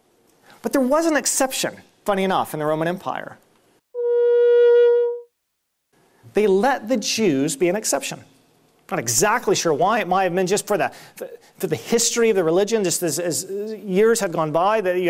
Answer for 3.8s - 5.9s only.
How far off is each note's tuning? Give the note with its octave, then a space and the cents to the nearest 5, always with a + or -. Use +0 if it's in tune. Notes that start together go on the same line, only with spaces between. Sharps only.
A#4 +45